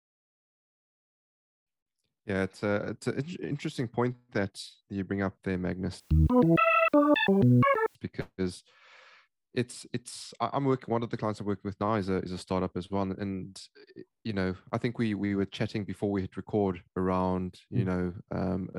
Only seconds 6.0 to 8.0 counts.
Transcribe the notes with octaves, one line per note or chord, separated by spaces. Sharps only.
D#2
B3
E3
E5
D4
A5
G3
B2
C#5
A4